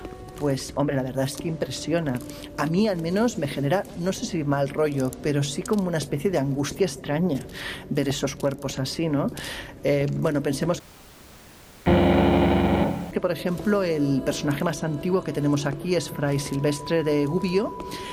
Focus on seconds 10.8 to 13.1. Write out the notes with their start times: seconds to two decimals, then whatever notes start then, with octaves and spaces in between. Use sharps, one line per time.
11.87 C#2 F#2 F3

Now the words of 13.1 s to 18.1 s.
que por ejemplo el personaje más antiguo que tenemos aquí es Fray Silvestre de Gubbio